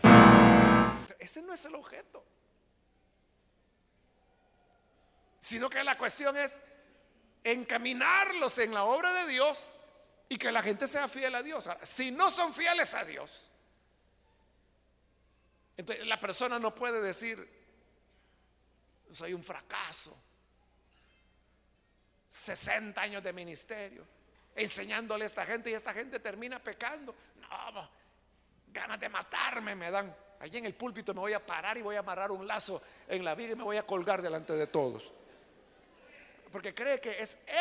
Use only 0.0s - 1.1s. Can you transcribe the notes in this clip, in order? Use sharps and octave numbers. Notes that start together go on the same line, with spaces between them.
B1 A#2 E3 G3 A3 B3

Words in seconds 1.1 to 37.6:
Ese no es el objeto. Sino que la cuestión es encaminarlos en la obra de Dios y que la gente sea fiel a Dios. si no son fieles a Dios, entonces la persona no puede decir, soy un fracaso. 60 años de ministerio, enseñándole a esta gente y esta gente termina pecando. No, ganas de matarme me dan. Allí en el púlpito me voy a parar y voy a amarrar un lazo en la vida y me voy a colgar delante de todos. Porque cree que es